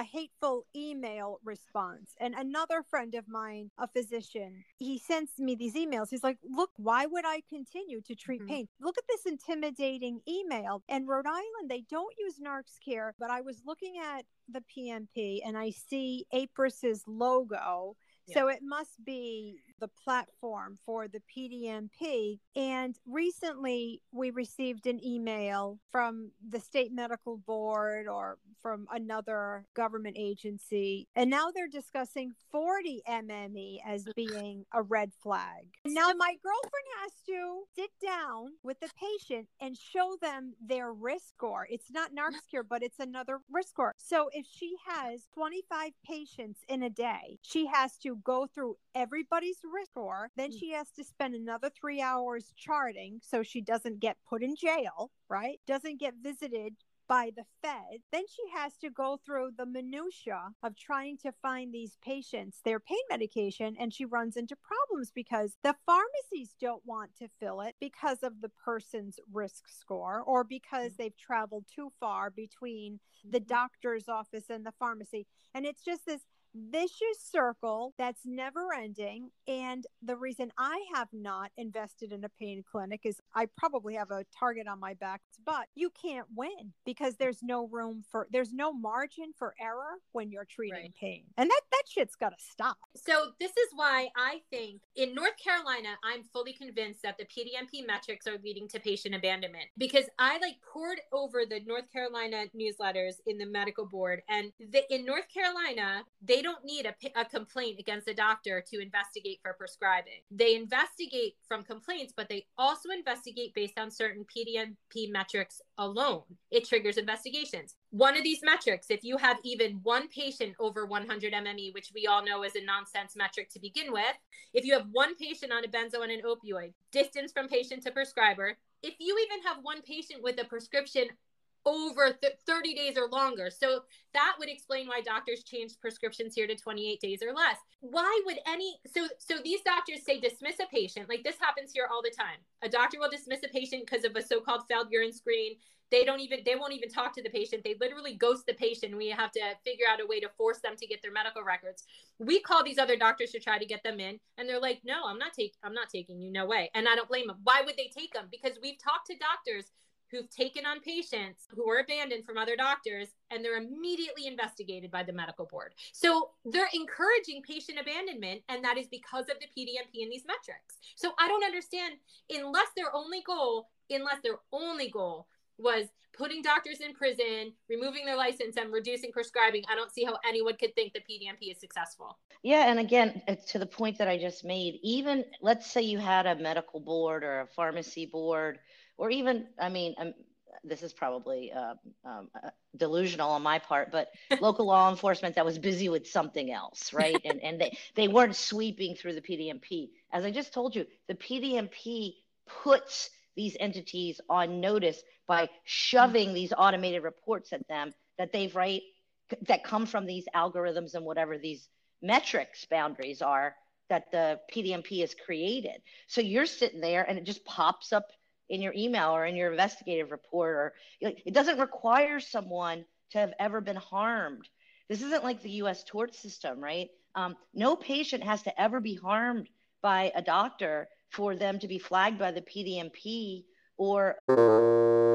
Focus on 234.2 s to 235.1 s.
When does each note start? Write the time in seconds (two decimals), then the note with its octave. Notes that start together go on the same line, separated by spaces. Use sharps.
234.29 C3
234.37 A#2
234.48 A2
234.59 A#2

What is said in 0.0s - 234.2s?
hateful email response. And another friend of mine, a physician, he sends me these emails. He's like, Look, why would I continue to treat mm-hmm. pain? Look at this intimidating email. And Rhode Island, they don't use NarxCare, but I was looking at the PMP and I see Appriss's logo So it must be the platform for the PDMP. And recently we received an email from the state medical board or from another government agency. And now they're discussing 40 MME as being a red flag. Now my girlfriend has to sit down with the patient and show them their risk score. It's not NarxCare, but it's another risk score. So if she has 25 patients in a day, she has to go through everybody's risk score. Then she has to spend another three hours charting so she doesn't get put in jail, right? Doesn't get visited by the Fed. Then she has to go through the minutia of trying to find these patients their pain medication and she runs into problems because the pharmacies don't want to fill it because of the person's risk score or because Mm-hmm. they've traveled too far between the doctor's office and the pharmacy. And it's just this vicious circle that's never ending. And the reason I have not invested in a pain clinic is I probably have a target on my back, but you can't win because there's no room for, there's no margin for error when you're treating pain. And that, that shit's got to stop. So this is why I think in North Carolina, I'm fully convinced that the PDMP metrics are leading to patient abandonment because I like poured over the North Carolina newsletters in the medical board, and the, in North Carolina, they don't need a, a complaint against a doctor to investigate for prescribing. They investigate from complaints, but they also investigate based on certain PDMP metrics alone. It triggers investigations. One of these metrics, if you have even one patient over 100 MME, which we all know is a nonsense metric to begin with, if you have one patient on a benzo and an opioid, distance from patient to prescriber, if you even have one patient with a prescription over th- 30 days or longer. So that would explain why doctors changed prescriptions here to 28 days or less. Why would any so so these doctors say dismiss a patient. Like this happens here all the time. A doctor will dismiss a patient because of a so-called failed urine screen. They don't even they won't even talk to the patient. They literally ghost the patient. We have to figure out a way to force them to get their medical records. We call these other doctors to try to get them in and they're like, "No, I'm not taking I'm not taking you. No way." And I don't blame them. Why would they take them? Because we've talked to doctors who've taken on patients who were abandoned from other doctors and they're immediately investigated by the medical board. So they're encouraging patient abandonment and that is because of the PDMP and these metrics. So I don't understand unless their only goal, unless their only goal was putting doctors in prison, removing their license and reducing prescribing, I don't see how anyone could think the PDMP is successful. Yeah, and again, uh, to the point that I just made, even let's say you had a medical board or a pharmacy board, or even, I mean, um, this is probably uh, um, uh, delusional on my part, but local law enforcement that was busy with something else, right? and and they, they weren't sweeping through the PDMP. As I just told you, the PDMP puts these entities on notice by shoving these automated reports at them that they've right that come from these algorithms and whatever these metrics boundaries are that the PDMP has created. So you're sitting there and it just pops up in your email or in your investigative report or it doesn't require someone to have ever been harmed. This isn't like the US tort system, right? Um, no patient has to ever be harmed by a doctor for them to be flagged by the PDMP or